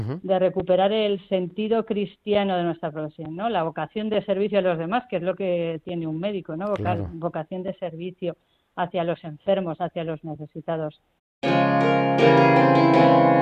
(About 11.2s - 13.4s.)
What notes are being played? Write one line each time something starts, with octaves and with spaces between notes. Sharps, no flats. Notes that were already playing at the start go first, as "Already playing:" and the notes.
C#3 F3 G#3 C#5
A#4
C#3 E3 G3 A#3 A#4
G#4
C4
E4
C#3 E3 G#3 C4